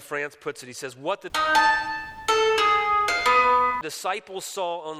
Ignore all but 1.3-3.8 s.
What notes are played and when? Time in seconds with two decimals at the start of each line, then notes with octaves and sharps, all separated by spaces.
1.34 D#4
1.55 A5
2.28 A4
2.58 G#4
3.08 F5
3.26 B3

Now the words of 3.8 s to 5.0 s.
disciples saw on